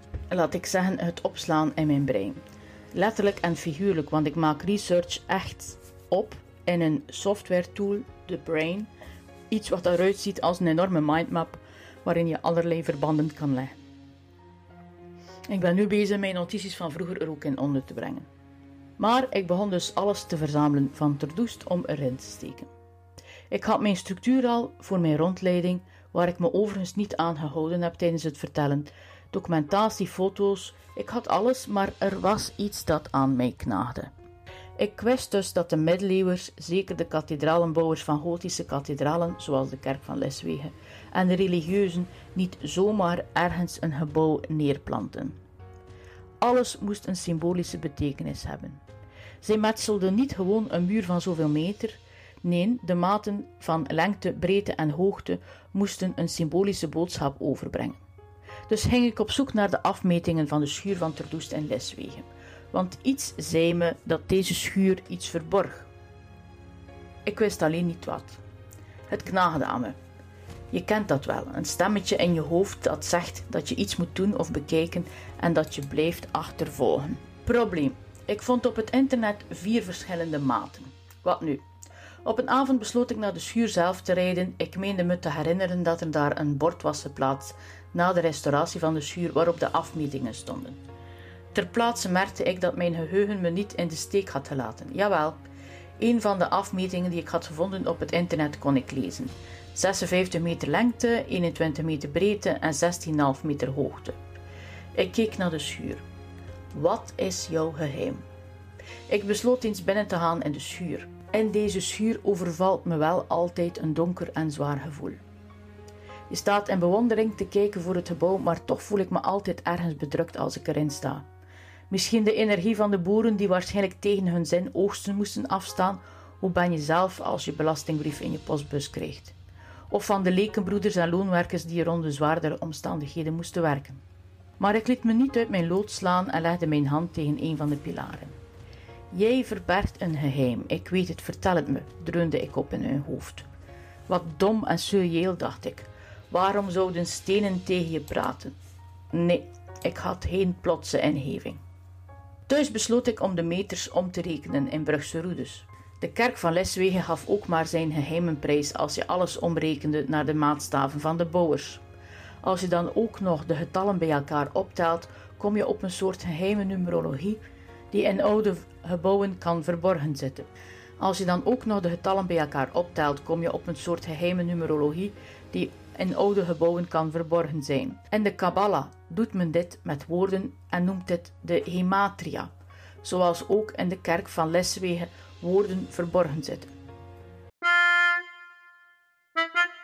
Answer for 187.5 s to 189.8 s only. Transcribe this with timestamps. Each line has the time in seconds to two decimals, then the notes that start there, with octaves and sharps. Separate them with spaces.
187.64 F4
189.37 E4
189.56 F4